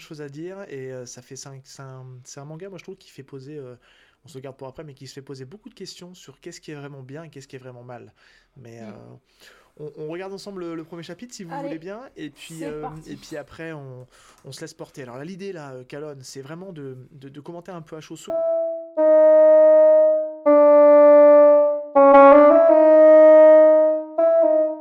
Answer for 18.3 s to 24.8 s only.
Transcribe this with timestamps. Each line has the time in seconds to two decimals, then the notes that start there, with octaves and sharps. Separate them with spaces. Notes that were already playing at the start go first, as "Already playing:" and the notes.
Already playing: E4
18.98 D#4
20.46 D4
21.95 C#4
22.14 C#4
22.32 D4
22.50 E4
22.69 D#4
24.18 E4
24.43 D#4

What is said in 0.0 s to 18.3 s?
choses à dire, et euh, ça fait. C'est un, un, manga, moi je trouve, qui fait poser on se garde pour après, mais qui se fait poser beaucoup de questions sur qu'est-ce qui est vraiment bien et qu'est-ce qui est vraiment mal. Mais mm. Euh, on, regarde ensemble le, premier chapitre si vous voulez bien, et puis, euh, et puis après on, se laisse porter. Alors l'idée là, euh, Calonne, c'est vraiment de, de, commenter un peu à chaud ce